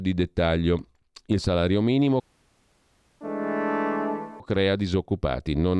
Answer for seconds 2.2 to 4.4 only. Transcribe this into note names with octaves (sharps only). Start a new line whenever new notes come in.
E3 G#3 A3 D4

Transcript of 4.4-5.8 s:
crea disoccupati, non